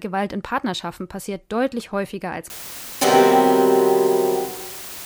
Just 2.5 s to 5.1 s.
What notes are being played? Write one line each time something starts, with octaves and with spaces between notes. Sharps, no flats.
C3 D#3 F#3 G3 B3 C4